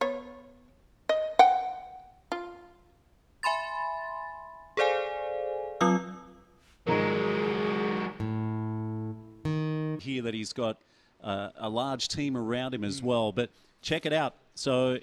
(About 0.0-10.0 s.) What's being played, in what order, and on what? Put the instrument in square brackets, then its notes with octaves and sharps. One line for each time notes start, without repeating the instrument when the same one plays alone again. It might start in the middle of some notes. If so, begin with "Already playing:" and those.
[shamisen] B3 C#5
D#5
F#5 G5
F4
[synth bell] E5 G#5 B5 C6 A6
G#4 A4 C5 D5 F5 G#5
F#3 C4 F4 D#6 E6
[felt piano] G#2 D#3 F3 [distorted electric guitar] F#3 G#3 [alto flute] G#4 [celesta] A#4 A#5
[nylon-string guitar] A2
D#3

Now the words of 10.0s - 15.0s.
hear that he's got uh, a large team around him as well. But check it out. So